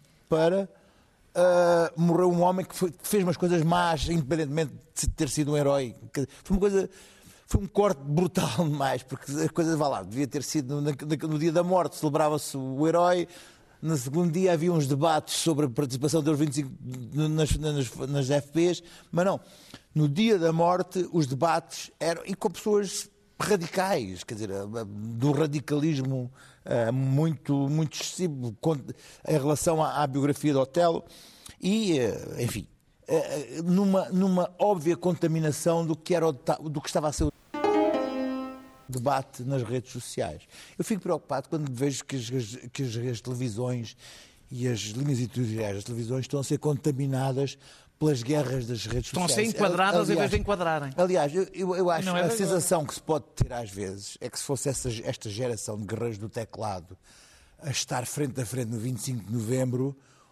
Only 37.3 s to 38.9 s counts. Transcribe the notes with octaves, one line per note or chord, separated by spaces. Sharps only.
D4
G#4
D#4
E4
C4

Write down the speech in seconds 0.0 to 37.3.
para uh, morreu um homem que, foi, que, fez umas coisas más, independentemente de ter sido um herói. Foi uma coisa foi um corte brutal demais, porque a coisa, vá lá, devia ter sido no, no dia da morte, celebrava-se o herói, no segundo dia havia uns debates sobre a participação dos 25 nas, nas, nas FPs, mas não. No dia da morte, os debates eram. e com pessoas radicais, quer dizer, do radicalismo uh, muito, muito excessivo em relação à, à biografia do Otelo e, uh, enfim, uh, numa, numa óbvia contaminação do que, era o, do que estava a ser o